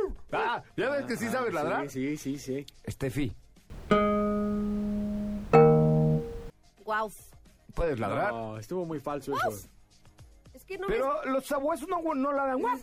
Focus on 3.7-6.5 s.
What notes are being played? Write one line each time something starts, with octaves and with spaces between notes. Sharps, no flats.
G#3
D#2 A#4 G5